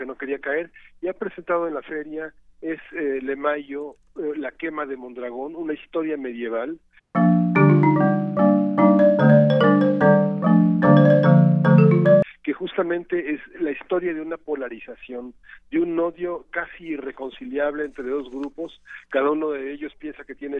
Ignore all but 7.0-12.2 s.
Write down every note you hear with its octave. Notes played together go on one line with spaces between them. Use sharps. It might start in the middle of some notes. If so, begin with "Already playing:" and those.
F3 A#3 D4
D3 G3 D4 G4
F4
D#4
G3 C4
G3 A#3 D4
G3 A#3 D4 D#4
D5
D3 A3 C4 C5
D5
C5
G3 D4 A#4
C5
D#3 G3 C4 D5
F3 A3 D4
D3 G3 A#3 D4 C5
C5
D5
C5
D3 F3 A#3 C5
D3 F3 A3 C5
A4
F4
G3 D5